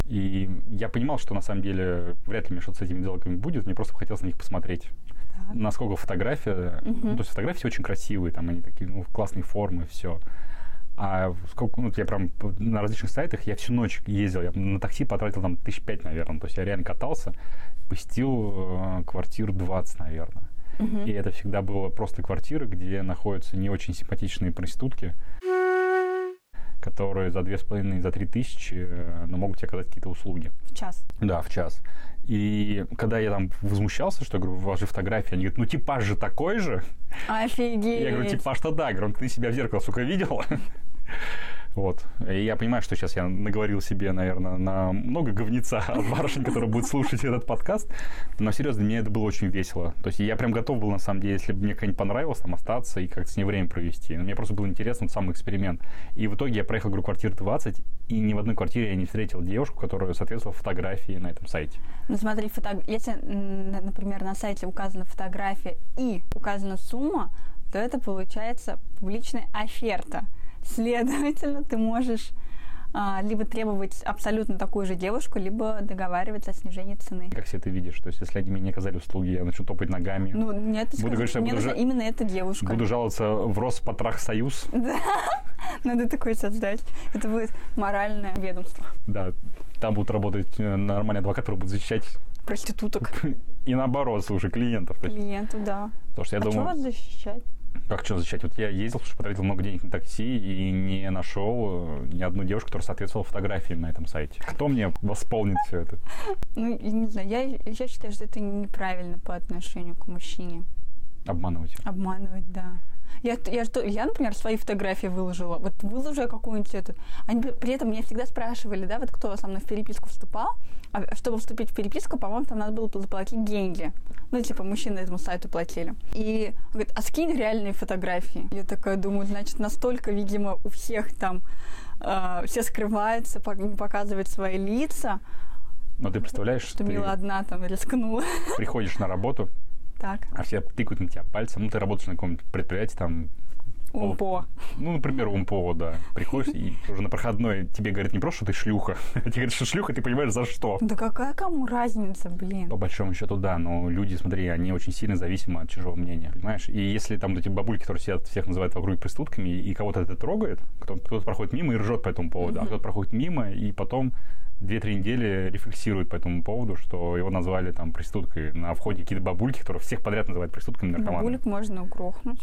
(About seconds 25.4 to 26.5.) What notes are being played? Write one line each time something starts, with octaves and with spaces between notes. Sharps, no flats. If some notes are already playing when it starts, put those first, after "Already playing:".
F#4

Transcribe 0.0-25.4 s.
И я понимал, что на самом деле вряд ли мне что-то с этими индивидуалками будет, мне просто хотелось на них посмотреть. Так. Насколько фотография, Мгм. ну, то есть фотографии все очень красивые, там они такие, ну, классные формы, все. А сколько, ну, я прям на различных сайтах, я всю ночь ездил, я на такси потратил там тысяч пять, наверное. То есть я реально катался, посетил э, квартир 20, наверное. Мгм. И это всегда было просто квартиры, где находятся не очень симпатичные проститутки,